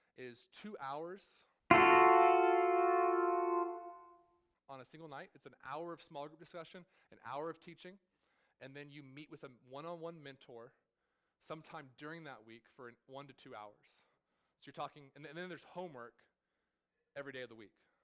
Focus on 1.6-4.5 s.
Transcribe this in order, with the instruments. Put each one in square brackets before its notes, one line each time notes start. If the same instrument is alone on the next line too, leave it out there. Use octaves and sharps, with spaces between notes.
[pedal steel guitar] F4 F#4 A4